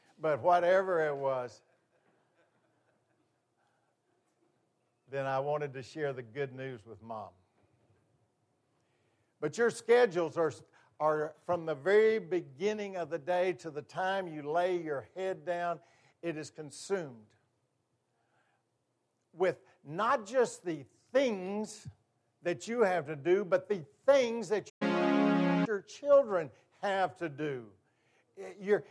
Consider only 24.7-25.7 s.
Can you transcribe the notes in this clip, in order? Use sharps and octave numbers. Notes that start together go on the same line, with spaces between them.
F3 G#3 C#4